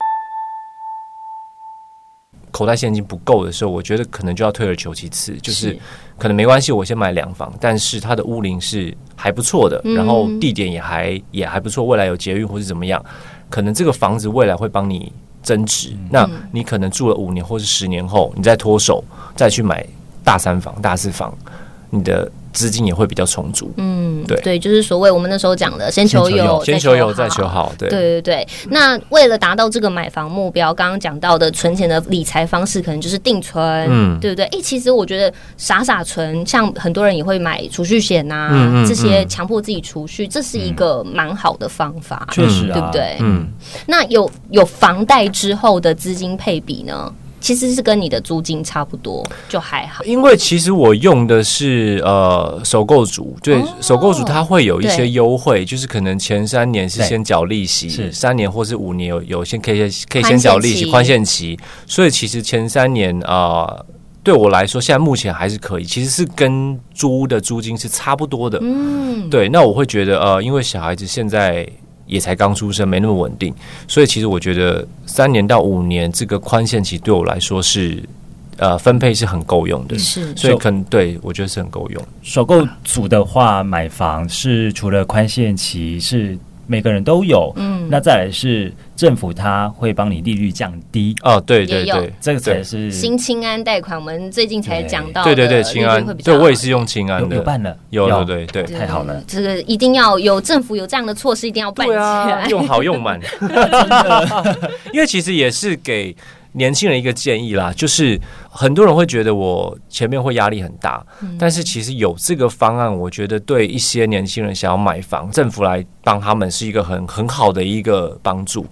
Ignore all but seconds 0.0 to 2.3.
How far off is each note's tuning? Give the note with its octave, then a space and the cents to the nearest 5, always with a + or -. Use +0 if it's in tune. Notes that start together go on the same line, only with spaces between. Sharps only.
A5 +5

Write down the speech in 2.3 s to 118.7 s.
口袋现金不够的时候，我觉得可能就要退而求其次，就是。可能没关系，我先买两房，但是它的屋龄是还不错的，嗯。然后地点也还也还不错，未来有捷运或是怎么样，可能这个房子未来会帮你增值。那你可能住了五年或是十年后，你再脱手再去买大三房、大四房，你的资金也会比较充足。嗯，对对，就是所谓我们那时候讲的，先求有有，先求有再求。好，对对对对，那为了达到这个买房目标，刚刚讲到的存钱的理财方式，可能就是定存，嗯对不对？哎、其实我觉得傻傻存，像很多人也会买储蓄险呐、嗯嗯这些嗯强迫自己储蓄，这是一个蛮好的方法，确实啊，对不？对？嗯，那有有房贷之后的资金配比呢？其实是跟你的租金差不多，就还好。因为其实我用的是呃首购族，对，哦首购族它会有一些优惠，就是可能前三年是先缴利息，是三年或是五年有有先可以可以先缴利息宽限期，所以其实前三年啊。呃对我来说，现在目前还是可以，其实是跟租的租金是差不多的。嗯，对，那我会觉得，呃，因为小孩子现在也才刚出生，没那么稳定，所以其实我觉得三年到五年这个宽限期对我来说是，呃，分配是很够用的。是所以可能对我觉得是很够用。首购组的话，买房是除了宽限期是每个人都有，嗯，那再来是政府它会帮你利率降低，哦，对对对，这个才是新清安贷款，我们最近才讲到的，对对对，清安对我也是用清安有的，有办了，有对对对。对太好了。这个一定要有政府有这样的措施，一定要办起对啊，来。用好用满，因为其实也是给年轻人一个建议啦，就是很多人会觉得我前面会压力很大，嗯但是其实有这个方案，我觉得对一些年轻人想要买房，政府来帮他们是一个很很好的一个帮助。